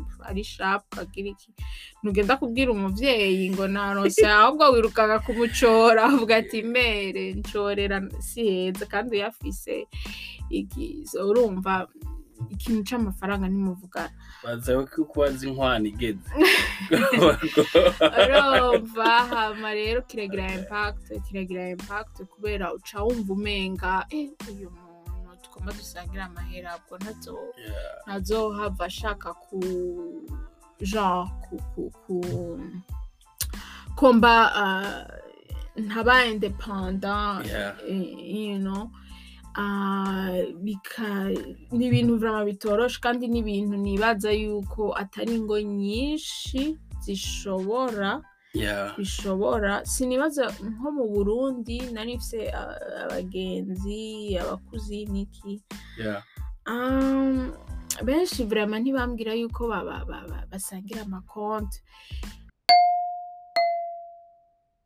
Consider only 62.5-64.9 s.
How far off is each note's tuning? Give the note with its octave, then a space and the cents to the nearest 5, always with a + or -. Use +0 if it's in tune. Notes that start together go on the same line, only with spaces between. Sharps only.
F5 +25
F5 -30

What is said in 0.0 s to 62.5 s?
ari shapu kagira iki? Ntugenda kubwira umuvyeyi ngo naronse ahubwo wirukaga kumucora avuga ati mere ncorera si heza. Kandi uyafise iki so urumva ikintu c'amafaranga ntimuvugana baza ko kubaza inkwano igeze. Urumva hama rero kiragira impact kiragira impact kubera uca wumva umenga eh uyu muntu tugomba dusangira amahera ubwo ntazohava ashaka ku genre ku ku ku komba uh, ntaba independant Yeah. eh, you know Ah, bika ni ibintu vrama bitoroshe kandi ni ibintu nibaza yuko atari ingo nyinshi zishobora. Bishobora. Sinibaza nko mu burundi nari mfise ah, abagenzi abakuzi niki. Um, benshi vrama ntibambwira yuko ba- ba- ba- ba- basangira amakonti.